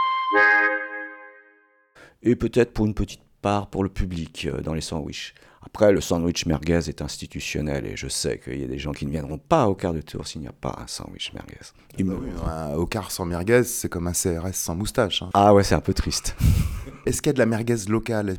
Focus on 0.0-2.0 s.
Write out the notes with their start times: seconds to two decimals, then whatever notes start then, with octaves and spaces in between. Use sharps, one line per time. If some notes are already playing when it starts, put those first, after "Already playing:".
Already playing: C6
0.31 D#4 G#4 C5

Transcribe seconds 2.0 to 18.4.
et peut-être pour une petite part pour le public euh, dans les sandwichs. Après, le sandwich merguez est institutionnel et je sais qu'il y a des gens qui ne viendront pas au quart de tour s'il n'y a pas un sandwich merguez. Il me- Un au car sans merguez, c'est comme un CRS sans moustache. hein. Ah ouais, c'est un peu triste. Est-ce qu'il y a de la merguez locale?